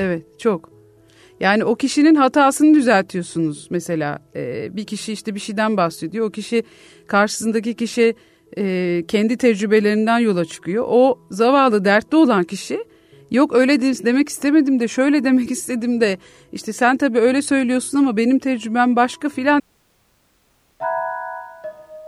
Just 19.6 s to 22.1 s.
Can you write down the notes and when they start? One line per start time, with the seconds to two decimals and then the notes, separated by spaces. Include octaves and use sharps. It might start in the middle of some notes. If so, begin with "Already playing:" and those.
20.80 E5 F#5 A#5 B5 F#6 G#6
21.64 D#5